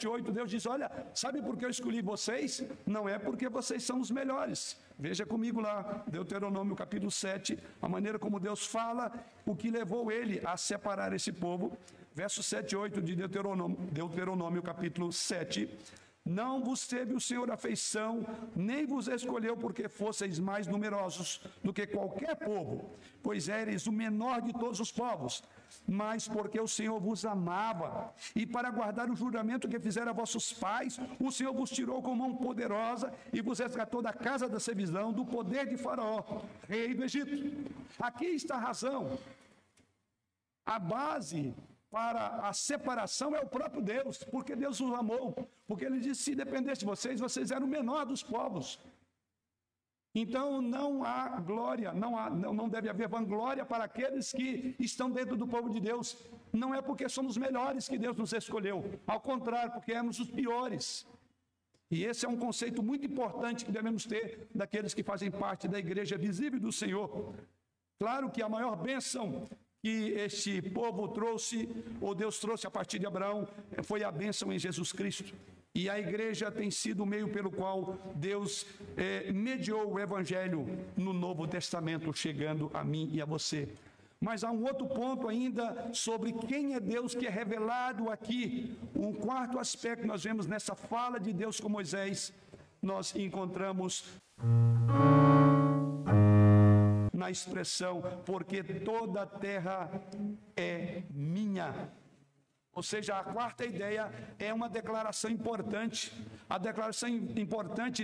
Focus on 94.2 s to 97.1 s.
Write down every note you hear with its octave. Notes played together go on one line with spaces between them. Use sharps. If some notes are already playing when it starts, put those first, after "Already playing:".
A#2
D3 C#4
G#2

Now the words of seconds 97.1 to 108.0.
na expressão, porque toda a terra é minha. Ou seja, a quarta ideia é uma declaração importante. A declaração importante